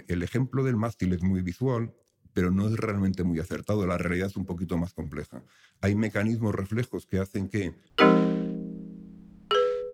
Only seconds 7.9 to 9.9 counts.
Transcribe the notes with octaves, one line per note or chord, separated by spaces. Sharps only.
F3 G#3 C4 D#4 G4 A#4
G#4 B4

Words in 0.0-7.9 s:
ejemplo del mástil es muy visual, pero no es realmente muy acertado. La realidad es un poquito más compleja. Hay mecanismos reflejos que hacen que